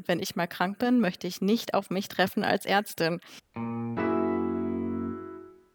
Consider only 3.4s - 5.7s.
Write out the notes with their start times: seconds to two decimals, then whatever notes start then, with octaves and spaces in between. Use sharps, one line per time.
3.56 A#2
3.97 F#2 A#3 E4 F#4 G#4 E5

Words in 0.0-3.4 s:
Wenn ich mal krank bin, möchte ich nicht auf mich treffen als Ärztin.